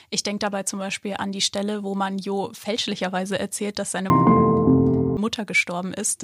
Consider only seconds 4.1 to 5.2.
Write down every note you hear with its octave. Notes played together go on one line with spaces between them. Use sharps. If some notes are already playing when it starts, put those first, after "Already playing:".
Already playing: C3 E3 A#5 C6
A3 C6
C3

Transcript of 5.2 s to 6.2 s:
Mutter gestorben ist.